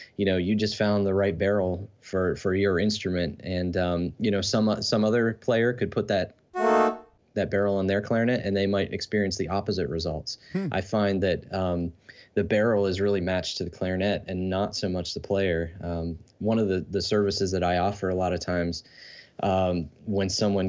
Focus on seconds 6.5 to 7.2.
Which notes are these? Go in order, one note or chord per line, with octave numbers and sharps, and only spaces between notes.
A3 A#3 D#4 F#4 A4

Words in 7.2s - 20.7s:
that barrel on their clarinet and they might experience the opposite results. Hmm. I find that um, the barrel is really matched to the clarinet and not so much the player. Um, one of the, the services that I offer a lot of times um, when someone